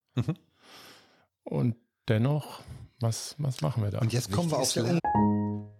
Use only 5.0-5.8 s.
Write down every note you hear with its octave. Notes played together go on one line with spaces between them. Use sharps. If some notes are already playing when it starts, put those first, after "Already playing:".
G#5
G#2 G#3 A#5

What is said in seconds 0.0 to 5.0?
Mhm. Und dennoch, was, was machen wir da? und jetzt kommen wir Wichtig aufs ist der Lernen.